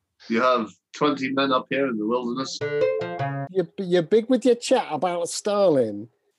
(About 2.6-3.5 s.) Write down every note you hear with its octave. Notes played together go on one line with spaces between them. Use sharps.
D3
C5
F3
C#3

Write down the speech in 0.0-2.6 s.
You have 20 men up here in the wilderness.